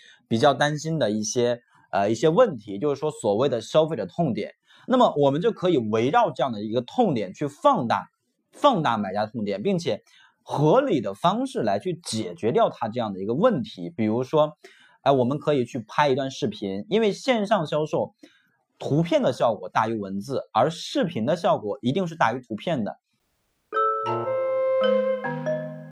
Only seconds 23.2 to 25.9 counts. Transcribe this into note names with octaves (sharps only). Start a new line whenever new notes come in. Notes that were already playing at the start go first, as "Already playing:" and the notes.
A4 C#5 E6
A#2 E5 A5 A#5
C5
G#3 B4
D#3 B3
D#5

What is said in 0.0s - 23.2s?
比较担心的一些呃一些问题，就是说所谓的消费者痛点。那么我们就可以围绕这样的一个痛点去放大放大买家痛点，并且合理的方式来去解决掉它这样的一个问题。比如说，哎，我们可以去拍一段视频，因为线上销售。图片的效果大于文字，而视频的效果一定是大于图片的。